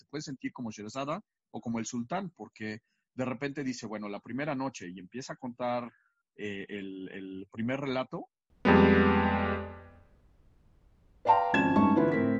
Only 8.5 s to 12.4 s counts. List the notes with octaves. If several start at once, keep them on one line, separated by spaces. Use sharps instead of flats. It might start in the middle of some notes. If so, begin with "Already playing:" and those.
F2 G3 G#3 B3
B4 D5 F5 G5 A#5 C6
G#1 F3 C#4 A5 G#6 E7
G2 A3 C#4 D#4 A5 C#6
D3 E3 B3 E4 F4 B4
A2 C4 A#4 B6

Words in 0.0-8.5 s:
Te puedes sentir como Sherazada o como el sultán, porque de repente dice, bueno, la primera noche y empieza a contar eh, el, el primer relato